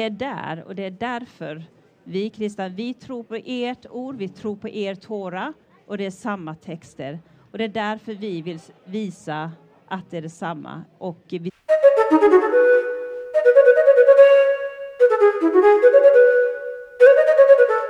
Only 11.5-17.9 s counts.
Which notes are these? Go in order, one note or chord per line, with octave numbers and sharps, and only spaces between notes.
D#5
C#5
A4
D#4
G#4
F#4
A4
B4
D#5
B4
C#5
B4
D#5
C#5
B4
C#5
C#5
B4
A4
G#4
E4
F#4
G#4
B4
C#5
C#5
B4
B4
C#5
D#5
D#5
C#5
C#5
B4
A4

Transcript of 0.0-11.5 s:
är där och det är därför vi kristna, vi tror på ert ord, vi tror på er Tora och det är samma texter. Och det är därför vi vill visa att det är detsamma. Och vi